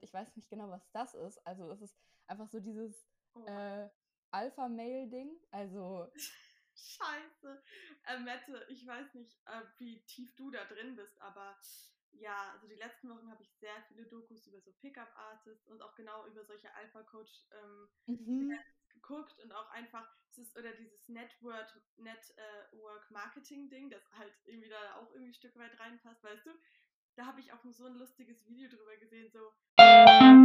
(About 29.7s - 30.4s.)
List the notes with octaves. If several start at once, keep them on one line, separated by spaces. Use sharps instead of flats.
A3 F5
G5
C4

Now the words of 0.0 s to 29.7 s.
Ich weiß nicht genau, was das ist. Also es ist einfach so dieses oh. äh, Alpha-Mail-Ding. Also. Scheiße. Äh, Mette, ich weiß nicht, äh, wie tief du da drin bist, aber ja, also die letzten Wochen habe ich sehr viele Dokus über so Pickup-Artists und auch genau über solche Alpha-Coach ähm, mhm. Geguckt und auch einfach, es ist, oder dieses Network, Network Marketing-Ding, das halt irgendwie da auch irgendwie ein Stück weit reinpasst, weißt du? Da habe ich auch so ein lustiges Video drüber gesehen, so